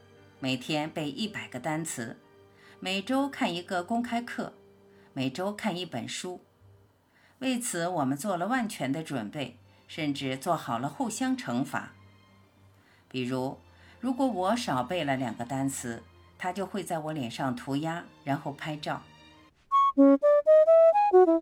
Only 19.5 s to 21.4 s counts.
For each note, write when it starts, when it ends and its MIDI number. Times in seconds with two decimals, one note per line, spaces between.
19.72 19.89 85
19.97 20.14 61
20.22 20.39 74
20.46 20.63 75
20.66 20.92 76
20.93 21.09 80
21.12 21.24 66
21.26 21.36 64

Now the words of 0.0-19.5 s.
每天背一百个单词，每周看一个公开课，每周看一本书。为此，我们做了万全的准备，甚至做好了互相惩罚。比如，如果我少背了两个单词，他就会在我脸上涂鸦，然后拍照。